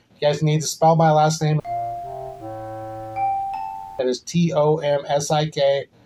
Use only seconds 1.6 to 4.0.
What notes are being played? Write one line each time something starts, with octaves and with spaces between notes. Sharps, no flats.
A#2 F5
C3
A2
G5
A5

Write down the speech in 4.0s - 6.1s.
It is T O M S I K.